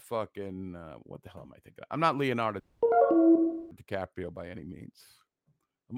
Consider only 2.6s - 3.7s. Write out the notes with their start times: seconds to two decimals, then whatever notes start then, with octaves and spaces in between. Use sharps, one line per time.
2.83 A#4
2.92 F5
3.01 C#5
3.11 E4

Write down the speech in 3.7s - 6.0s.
DiCaprio by any means. I'm